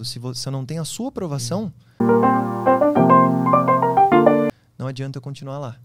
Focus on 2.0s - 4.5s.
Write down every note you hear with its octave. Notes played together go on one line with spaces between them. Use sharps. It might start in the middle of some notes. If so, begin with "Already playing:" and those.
Already playing: A#2 G3 A#3
A#4
C4 C5
C4 C5
D4 D5
C3 F3 A#3 G4 G5
C5 C6
C6
D5 D6
C5 C6
A#4 A#5
G4 G5
D3 A#3 F4 F5
D4 D5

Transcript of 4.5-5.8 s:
não adianta eu continuar lá.